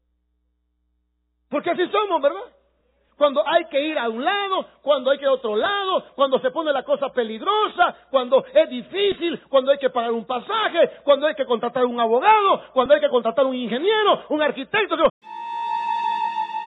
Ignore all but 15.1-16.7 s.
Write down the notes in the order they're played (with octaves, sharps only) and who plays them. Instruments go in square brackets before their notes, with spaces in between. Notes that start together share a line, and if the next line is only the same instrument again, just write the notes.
[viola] A5 A#5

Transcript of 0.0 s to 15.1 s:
Porque así somos, ¿verdad? Cuando hay que ir a un lado, cuando hay que ir a otro lado, cuando se pone la cosa peligrosa, cuando es difícil, cuando hay que pagar un pasaje, cuando hay que contratar un abogado, cuando hay que contratar un ingeniero, un arquitecto.